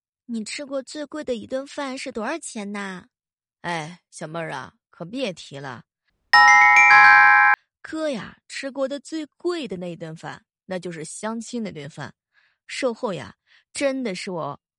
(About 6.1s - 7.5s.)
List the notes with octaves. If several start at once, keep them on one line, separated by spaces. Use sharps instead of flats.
G#5 B5 E6 A#6
C7
C#7
D7
G#5 C6 E6 G6 G#6
G6